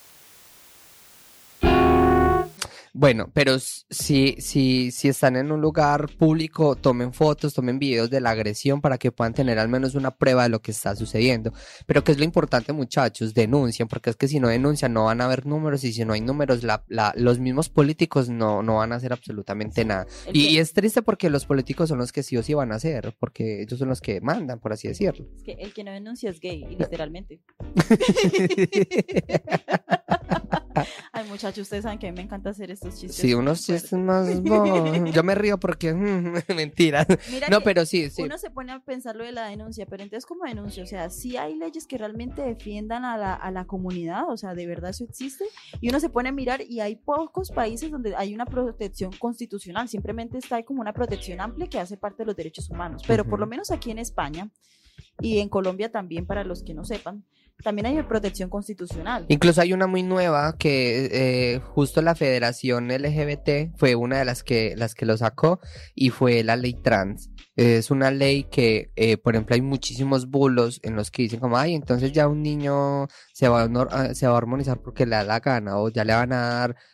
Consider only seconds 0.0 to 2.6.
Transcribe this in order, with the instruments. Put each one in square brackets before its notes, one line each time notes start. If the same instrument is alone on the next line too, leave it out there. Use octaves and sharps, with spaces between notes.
[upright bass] D1 D#2 [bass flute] C4 [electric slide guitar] F4 G#4 F5 [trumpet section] F#4